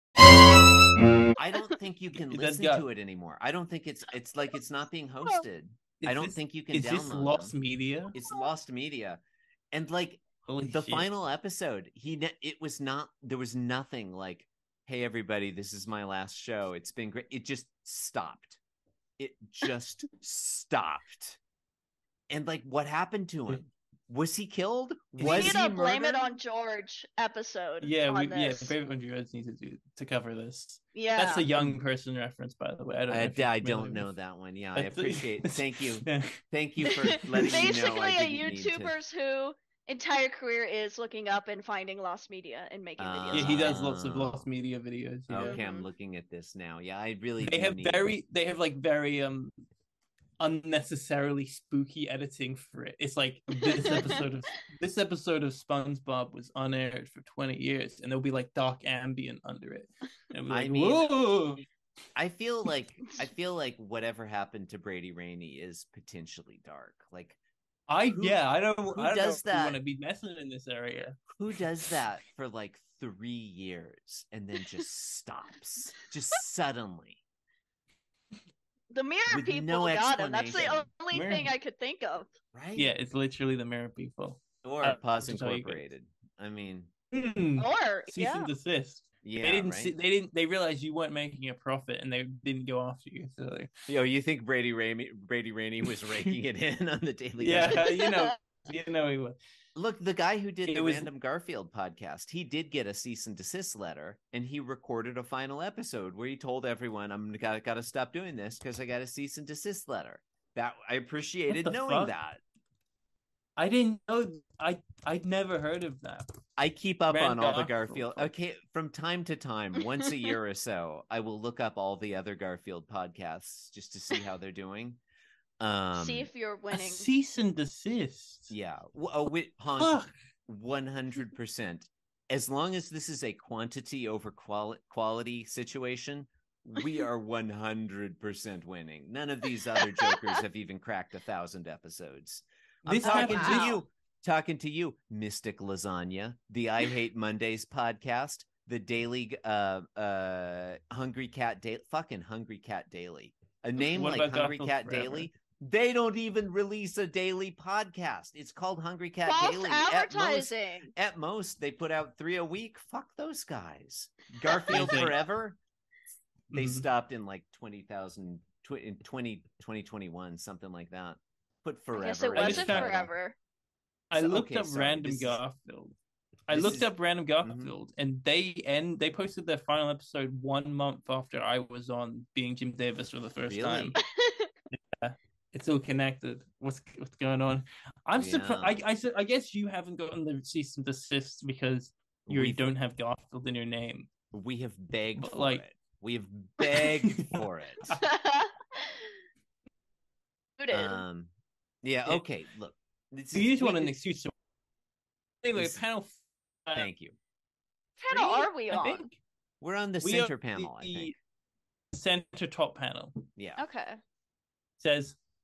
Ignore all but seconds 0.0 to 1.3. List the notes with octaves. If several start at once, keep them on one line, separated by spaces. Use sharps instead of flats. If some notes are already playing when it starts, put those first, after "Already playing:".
F2 C#5 B5 C6
E6
A#2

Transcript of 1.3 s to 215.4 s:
I don't think you can listen got- to it anymore. I don't think it's it's like it's not being hosted. I don't this- think you can Is this download lost them. media? It's lost media. And like Holy the shit. final episode, he ne- it was not there was nothing like, "Hey everybody, this is my last show. It's been great." It just stopped. It just stopped. And like what happened to him? Was he killed? we Was need he a blame it on George episode. Yeah, on we yeah, this. Favorite Country Roads needs to do to cover this. yeah. That's a young person reference, by the way. I don't. Know I, if I don't know with- that one. Yeah, I That's- appreciate. Thank you. Yeah. Thank you for letting me know. Basically, I a didn't to- YouTuber's who entire career is looking up and finding lost media and making Ah. videos. Yeah, he does lots of lost media videos. Yeah. Okay, I'm looking at this now. Yeah, I really They have need- very, they have like very um unnecessarily spooky editing for it. It's like this episode of this episode of SpongeBob was unaired for 20 years, and there'll be like dark ambient under it. And it'll I mean- whoa! I feel like I feel like whatever happened to Brady Rainey is potentially dark. Like I Who- yeah, I don't. who I don't does know that? want to be messing in this area. who does that for like 3 years and then just stops just suddenly? The mirror With people no got him. That's the only Mirror- thing I could think of. Right? Yeah, it's literally the mirror people. Or Uh, Pause just how you- Incorporated. I mean, Hmm. Or Cease yeah, and desist. Yeah, they didn't. right? See, they didn't. They realized you weren't making a profit, and they didn't go after you. So, Yo, you think Brady Rainey Brady Rainey was raking it in on the Daily yeah, you know, you know he was. Look, the guy who did It the was- Random Garfield podcast, he did get a cease and desist letter, and he recorded a final episode where he told everyone, "I'm gotta gotta stop doing this because I got a cease and desist letter." That I appreciated knowing fuck? that. I didn't know. I I'd never heard of that. I keep up on all the Garfield. Garfield. Okay, from time to time, once a year or so, I will look up all the other Garfield podcasts just to see how they're doing. Um, see if you're A winning. cease and desist. yeah, oh, wait, Honk, Fuck. One hundred percent. As long as this is a quantity over quali- quality situation, we are one hundred percent winning. None of these other jokers have even cracked a thousand episodes. I'm This talking happens- to Wow. you, talking to you, Mystic Lasagna, the I Hate Mondays podcast, the daily uh uh Hungry Cat Daily, fucking Hungry Cat Daily. A name What like Hungry Garfield Cat Forever? Daily. They don't even release a daily podcast. It's called Hungry Cat False Daily. At most, advertising. at most, they put out three a week. Fuck those guys. Garfield Forever. They Mhm. stopped in like 20,000, tw- in 20, 2021, something like that. Put forever. I guess it wasn't forever. I So- looked okay, up sorry, random this is- Garfield. I this looked is- Mm-hmm. up random Garfield, and they end. They posted their final episode one month after I was on being Jim Davis for the first Really? time. It's all connected. What's what's going on? I'm Yeah. surprised. I, I I guess you haven't gotten the cease and desist because you We've- don't have Garfield in your name. We have begged But, for like- it. We have begged for it. Who did? Um, yeah. Yeah. Okay. Look, this You just we- want an excuse to. Anyway, This- panel. uh, Thank you. panel three, are we I on? think. We're on the We center are panel. I think. Center top panel. Yeah. Okay. says,